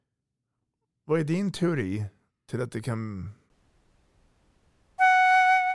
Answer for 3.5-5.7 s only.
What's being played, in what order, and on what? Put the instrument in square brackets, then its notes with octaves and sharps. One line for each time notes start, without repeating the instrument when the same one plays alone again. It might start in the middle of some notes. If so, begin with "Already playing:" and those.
[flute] F#5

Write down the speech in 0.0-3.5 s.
Vad är din teori till att det kan